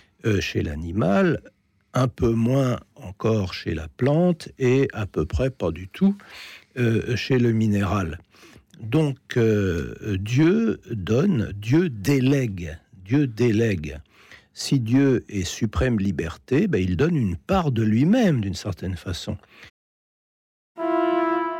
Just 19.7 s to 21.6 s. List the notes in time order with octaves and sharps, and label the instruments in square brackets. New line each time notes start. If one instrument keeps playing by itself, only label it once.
[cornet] E4 [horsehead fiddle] F4